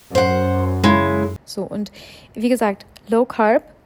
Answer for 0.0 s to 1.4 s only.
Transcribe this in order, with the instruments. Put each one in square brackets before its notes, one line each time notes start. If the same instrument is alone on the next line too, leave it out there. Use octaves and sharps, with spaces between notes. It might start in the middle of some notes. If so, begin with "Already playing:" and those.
[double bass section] F#2 [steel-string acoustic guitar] C5 F#5
[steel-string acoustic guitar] C#3 G#3 E4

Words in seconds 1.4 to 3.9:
So, und wie gesagt, Low Carb,